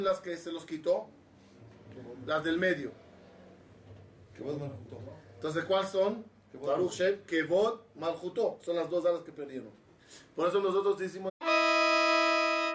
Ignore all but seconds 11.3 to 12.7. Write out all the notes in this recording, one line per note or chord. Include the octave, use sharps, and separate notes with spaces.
E4 D#5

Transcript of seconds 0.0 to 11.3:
las que se los quitó? Las del medio. Entonces, ¿cuáles son? Baruch Shem, Kevod, Malchuto. Son las dos alas que perdieron. Por eso nosotros decimos